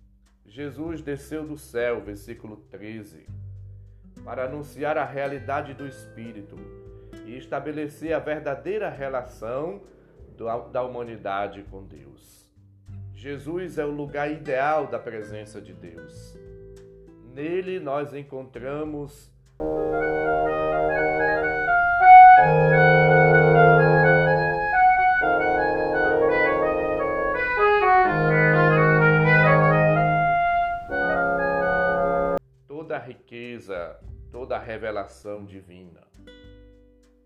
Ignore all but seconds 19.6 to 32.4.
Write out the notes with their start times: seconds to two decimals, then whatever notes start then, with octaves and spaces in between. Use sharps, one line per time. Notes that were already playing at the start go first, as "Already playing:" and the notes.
Already playing: D#2 D#3
19.75 G#4
19.90 F5
19.99 F#5
20.23 F5
20.46 D#5
20.70 F5
20.87 G#5
20.94 F#5
21.17 G#5
21.27 D#5
21.34 F5
21.41 F#5
21.65 F5
22.01 F#5
22.36 F2 D#3 G#5
22.72 F#5
23.07 F#5
23.30 F#5
23.54 F5
23.78 G#5
24.02 F#5
24.25 G#5
24.50 G#5
24.73 F#5
24.97 F#5
25.20 F2 D#3 F5
25.38 F#5
25.56 G#5
25.74 G#5
25.91 F#5
26.02 G#4
26.09 A#4
26.19 C#5
26.27 B4
26.44 C#5
26.62 D#5
26.98 C#5
27.33 B4
27.57 G#4
27.81 F#4
28.04 G#2 D#3 F4
28.28 B3
28.52 F4
28.69 G#4
28.75 F#4
28.99 A#4
29.18 A#4
29.23 B4
29.42 D#5
29.46 C#5
29.59 C#5
29.70 D#5
29.94 F5
30.88 C#2 C#3 F3 F#5
31.08 D#5
31.13 F5
31.36 G#5
31.59 F#5
31.95 F5